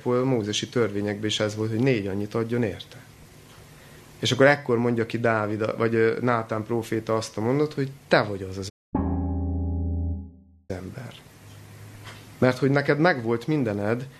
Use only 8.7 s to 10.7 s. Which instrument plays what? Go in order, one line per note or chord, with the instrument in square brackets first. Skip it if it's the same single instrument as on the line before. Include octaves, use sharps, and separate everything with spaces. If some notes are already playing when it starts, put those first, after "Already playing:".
[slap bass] E2 G3 C4 C#4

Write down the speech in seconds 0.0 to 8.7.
volt a mózesi törvényekben is ez volt, hogy négy annyit adjon érte. És akkor ekkor mondja ki Dávid, vagy Nátán proféta azt a mondat, hogy te vagy az az